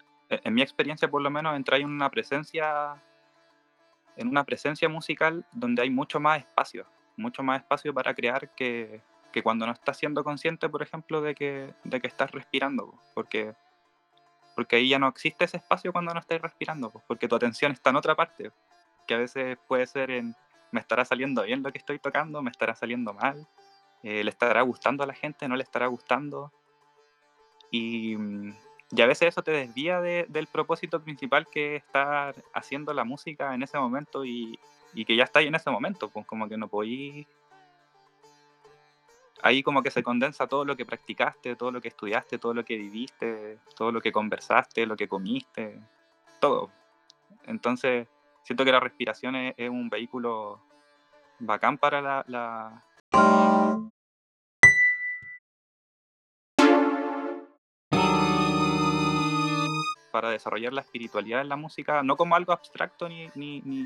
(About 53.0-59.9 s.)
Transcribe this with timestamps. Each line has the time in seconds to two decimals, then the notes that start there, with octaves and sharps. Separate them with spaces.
53.14 A2 G3 D#4 G4 C6 F6
54.63 B6
56.59 C#4 D4 F4 A4
57.93 D#2 D#3 F#3 G3 D4 A4 D#6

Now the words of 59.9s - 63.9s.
para desarrollar la espiritualidad en la música, no como algo abstracto ni, ni,